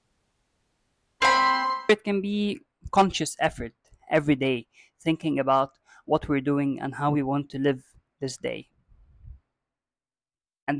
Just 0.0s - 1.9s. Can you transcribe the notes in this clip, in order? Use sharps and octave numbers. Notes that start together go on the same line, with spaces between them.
C4 B5 C6